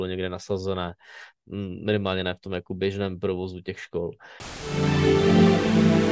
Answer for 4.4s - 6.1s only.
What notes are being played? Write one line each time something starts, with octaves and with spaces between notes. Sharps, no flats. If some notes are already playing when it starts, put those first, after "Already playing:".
F2 D3 G3 A4
G2 F3 A3 G4
G2 E3 A3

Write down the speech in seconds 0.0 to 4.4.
někde nasazené, minimálně ne v tom jako běžném provozu těch škol.